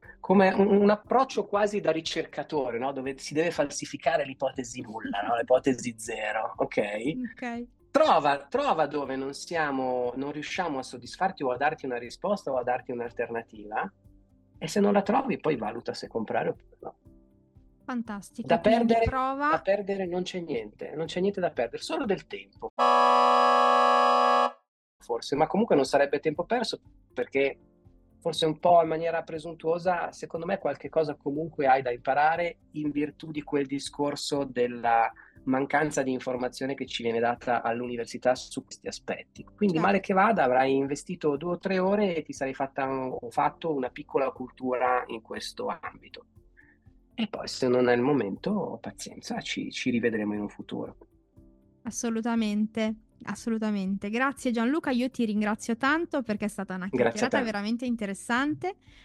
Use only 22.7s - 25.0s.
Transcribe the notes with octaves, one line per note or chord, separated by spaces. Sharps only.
B3 C#5 D5 E5 G#5 B5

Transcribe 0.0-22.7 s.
Come un, un, approccio quasi da ricercatore, no? dove si deve falsificare l'ipotesi nulla, no? l'ipotesi zero. Ok? Ok. Trova, trova, dove non, siamo, non riusciamo a soddisfarti o a darti una risposta o a darti un'alternativa e se non la trovi poi valuta se comprare oppure no. Fantastico. Da perdere, da perdere, non c'è niente, non c'è niente da perdere, solo del tempo